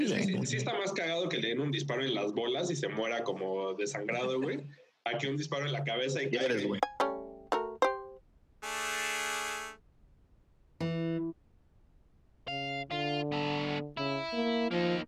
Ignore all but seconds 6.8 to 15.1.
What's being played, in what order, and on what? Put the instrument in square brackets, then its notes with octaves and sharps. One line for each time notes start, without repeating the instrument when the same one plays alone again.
[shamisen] G#5
G3 A3 C#4
A3 F#4 A#4
G4 C5
[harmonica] A3 D4 G#4
[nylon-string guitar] E3
[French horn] C#3 [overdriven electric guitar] F5
[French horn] D3 [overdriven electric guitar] F4
[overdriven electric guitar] B3 A4
[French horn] C#3 [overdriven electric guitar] E4
[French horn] A#3
[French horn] F3 [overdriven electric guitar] A#3 D#4